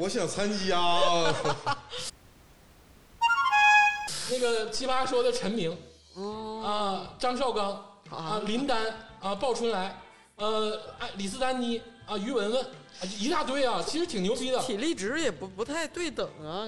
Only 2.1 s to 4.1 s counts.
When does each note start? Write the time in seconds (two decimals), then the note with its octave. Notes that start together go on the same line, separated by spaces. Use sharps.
3.22 A#5
3.29 F6
3.36 C#6
3.44 C6
3.51 G#5